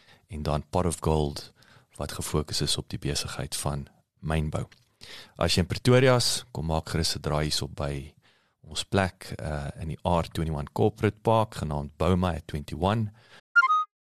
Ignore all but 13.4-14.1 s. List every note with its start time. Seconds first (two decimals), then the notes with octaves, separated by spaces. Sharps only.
13.56 F6
13.62 C6
13.68 D#6